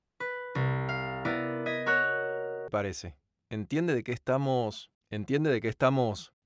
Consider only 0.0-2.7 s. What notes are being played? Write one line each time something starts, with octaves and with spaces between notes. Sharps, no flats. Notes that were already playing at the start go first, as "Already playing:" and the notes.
B4
C2
F5
B3 E4 A#4 D5
D#5 G#6 B6
F#4 A#4 C#5 F#6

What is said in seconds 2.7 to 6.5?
parece? ¿Entiende de qué estamos... ¿Entiende de qué estamos...